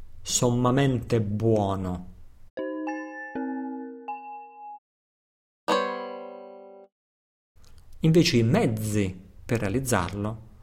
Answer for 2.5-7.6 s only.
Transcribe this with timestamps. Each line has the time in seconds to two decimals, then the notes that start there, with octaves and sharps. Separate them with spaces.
2.57 D#4 C5
2.87 G#5 A6
3.35 C4 A#4
4.08 G#5
5.68 G3 B3 C5 C#5